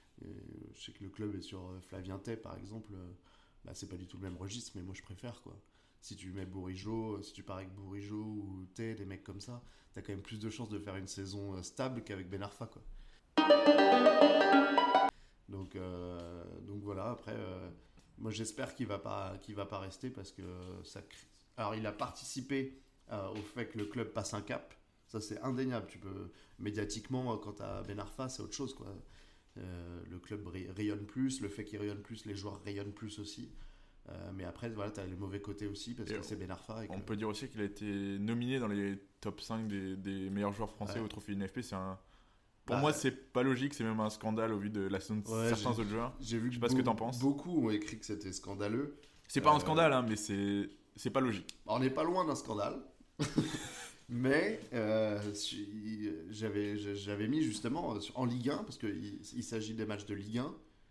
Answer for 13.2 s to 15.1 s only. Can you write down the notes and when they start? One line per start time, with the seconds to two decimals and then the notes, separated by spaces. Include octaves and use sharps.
13.37 D#4
13.50 D5
13.66 D4
13.78 G4
13.92 B3
14.06 D#5
14.21 D4
14.41 G4
14.52 C#4
14.78 B5
14.95 F#5